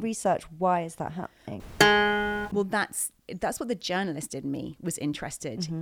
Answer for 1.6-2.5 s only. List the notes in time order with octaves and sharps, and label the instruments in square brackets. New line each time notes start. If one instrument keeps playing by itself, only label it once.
[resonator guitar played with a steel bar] G#3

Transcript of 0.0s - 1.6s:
your research, why is that happening?